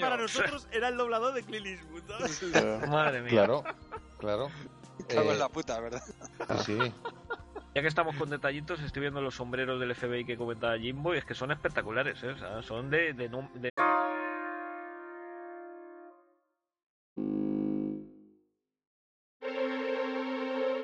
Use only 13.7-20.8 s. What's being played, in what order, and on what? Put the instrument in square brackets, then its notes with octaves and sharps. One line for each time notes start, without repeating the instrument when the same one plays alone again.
[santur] D#4 F4 C#5 D5
[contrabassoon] G#1
[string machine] C4 A4 A#4 C5 C#5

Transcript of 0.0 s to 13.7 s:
para nosotros era el doblador de Clint Eastwood. ¿no? Madre mía. Claro, claro. Cago Eh, en la puta, ¿verdad? sí, sí. Ya que estamos con detallitos, estoy viendo los sombreros del FBI que comentaba Jimbo y es que son espectaculares, ¿eh? O sea, son de,